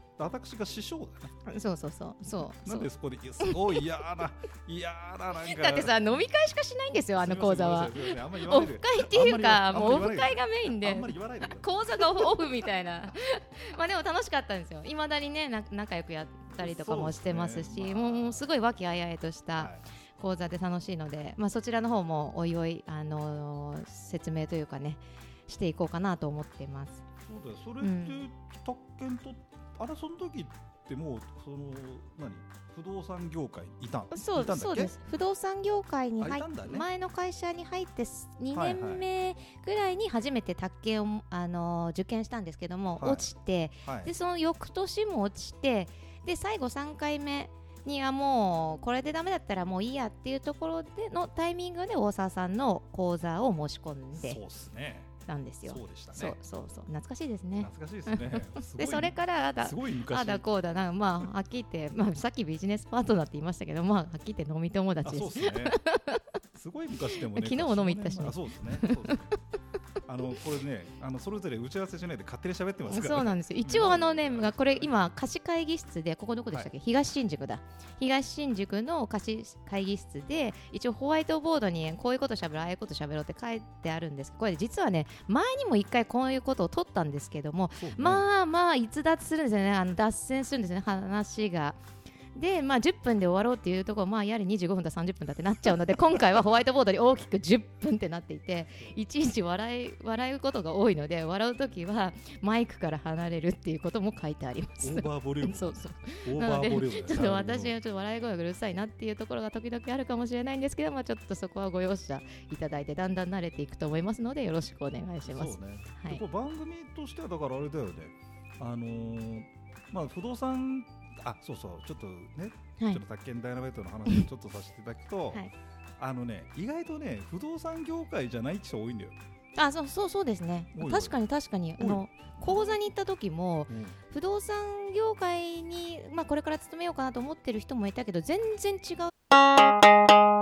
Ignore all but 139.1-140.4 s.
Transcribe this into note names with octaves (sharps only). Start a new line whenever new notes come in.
C#4
G#3
G#3
G#3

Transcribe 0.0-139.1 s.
私が師匠だね。そうそうそう。そう。なんでそこですごい嫌な嫌ななんか。だってさ飲み会しかしないんですよあの講座は。オフ会っていうかもうオフ会がメインで。講座がオフみたいな。まあでも楽しかったんですよ。いまだにねな仲良くやったりとかもしてますしね。まあもうすごい和気あいあいとしたはい。講座で楽しいので、まあ、そちらの方もおいおい、あのー説明というかねしていこうかなと思っています。そうだよ。それうって宅建とあれその時ってもうその何？不動産業界いたん？そうそうです。不動産業界に入っね。前の会社に入って2はいはい。年目ぐらいに初めて宅建を、あのー受験したんですけども、はい。落ちてはい。でその翌年も落ちて で最後3回目 にはもうこれでダメだったらもういいやっていうところでのタイミングで大沢さんの講座を申し込んで。そうですねたんですよ。そうね。そうそう懐かしいですね。懐かしいですね。す でそれからあだあだこうだな。まあはっきり言って、まあ、さっきビジネスパートナーって言いましたけどまあはっきり言って飲み友あ達です。すね。すごい昔でもね昨日も飲み行ったしね。あそうですね。そうですねああのこれねあのそれぞれ打ち合わせしないで勝手に喋ってますから、ね、そうなんですよ。一応あのねこれ今貸し会議室でここどこでしたっけ、はい、東新宿だ。東新宿の貸し会議室で一応ホワイトボードにこういうことしゃべろうああいうことしゃべろうって書いてあるんですけどこれ実はね前にも一回こういうことを取ったんですけども、ね、まあまあ逸脱するんですよね。あの脱線するんですよね。話が。で、まあ、10分で終わろうっていうところ、まあ、やはり25分だ30分だってなっちゃうので 今回はホワイトボードに大きく10分ってなっていていちいち笑い笑うことが多いので笑う時はマイクから離れるっていうことも書いてあります。オーバーボリューム。そうそう。なのでちょっと私はちょっと笑い声がうるさいなっていうところが時々あるかもしれないんですけど、まあ、ちょっとそこはご容赦いただいてだんだん慣れていくと思いますのでよろしくお願いします。ね。はい、番組としてはだからあれだよね。あのー、まあ不動産あそうそうちょっとね、はい、ちょっと宅建ダイナマイトの話をちょっとさせていただくと、 はい、あのね意外とね不動産業界じゃない人多いんだよ。あそうそうそうですね。確かに確かに。あの講座に行った時も、うん、不動産業界に、まあ、これから勤めようかなと思ってる人もいたけど全然違